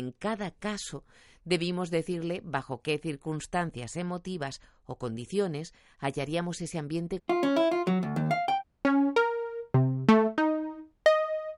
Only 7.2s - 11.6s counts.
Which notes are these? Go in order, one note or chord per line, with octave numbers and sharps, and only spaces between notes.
F4
C#4
E4
F4
F#3
D2
D#2
F5
G5
C#4
A#4
C3
A3
D#4
D#5